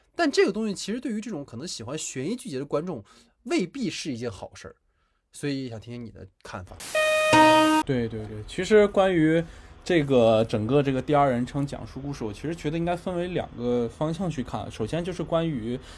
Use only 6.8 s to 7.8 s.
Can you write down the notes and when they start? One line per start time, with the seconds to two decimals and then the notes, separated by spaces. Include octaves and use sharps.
6.95 D#5
7.33 D#4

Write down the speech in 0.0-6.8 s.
但这个东西其实对于这种可能喜欢悬疑剧集的观众未必是一件好事儿，所以想听听你的看法。